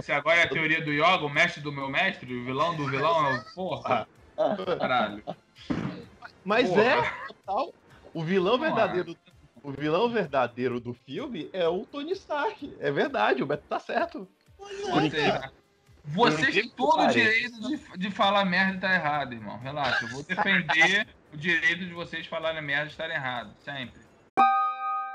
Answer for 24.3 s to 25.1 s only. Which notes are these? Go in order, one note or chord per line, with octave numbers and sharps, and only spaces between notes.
G5 D#6